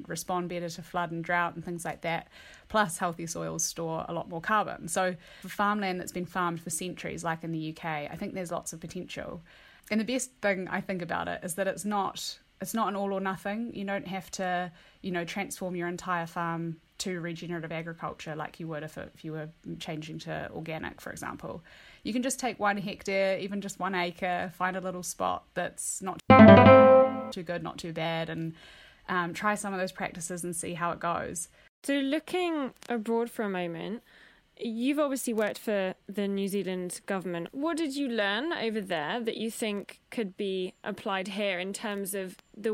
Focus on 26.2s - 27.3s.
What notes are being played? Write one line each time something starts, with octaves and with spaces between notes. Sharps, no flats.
C4
A3
G3
B3
C4